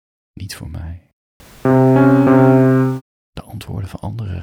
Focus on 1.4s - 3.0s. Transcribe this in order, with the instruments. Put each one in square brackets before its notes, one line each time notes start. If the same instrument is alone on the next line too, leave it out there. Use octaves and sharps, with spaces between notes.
[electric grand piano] C3
C#4
C3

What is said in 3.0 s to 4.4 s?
De antwoorden van anderen